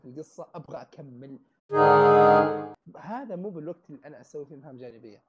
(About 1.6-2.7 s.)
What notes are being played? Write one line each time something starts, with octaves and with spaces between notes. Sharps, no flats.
G#2 D3 D#3 D#4 G#4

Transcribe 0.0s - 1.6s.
القصة أبغى أكمل.